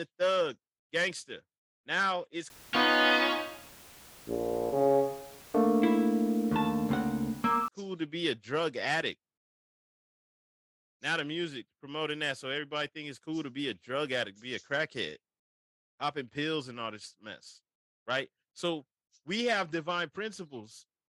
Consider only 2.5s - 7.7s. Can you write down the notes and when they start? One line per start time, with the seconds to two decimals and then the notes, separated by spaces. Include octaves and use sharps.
2.74 B3 C#4 D#4 F4
4.28 A#1
4.72 C#3
5.54 A3 A#3 D4
5.83 E4
6.51 D#2 A5
6.89 C#2 C4 F#5
7.44 A#3 D6 E6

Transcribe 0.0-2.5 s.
a thug, gangster. Now it's